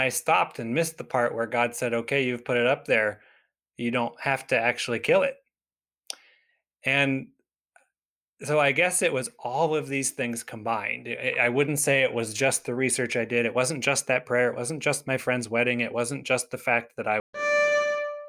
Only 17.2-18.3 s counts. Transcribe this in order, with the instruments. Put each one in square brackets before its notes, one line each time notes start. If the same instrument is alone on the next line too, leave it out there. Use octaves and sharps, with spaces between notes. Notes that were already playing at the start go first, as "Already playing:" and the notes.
[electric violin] D5